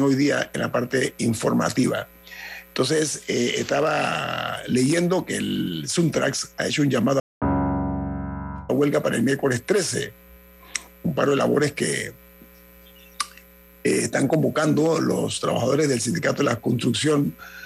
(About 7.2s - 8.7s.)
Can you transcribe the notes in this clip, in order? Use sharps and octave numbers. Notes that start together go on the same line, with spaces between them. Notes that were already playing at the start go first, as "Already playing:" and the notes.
C#2 F#2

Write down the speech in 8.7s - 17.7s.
a huelga para el miércoles 13, un paro de labores que eh, están convocando los trabajadores del sindicato de la construcción,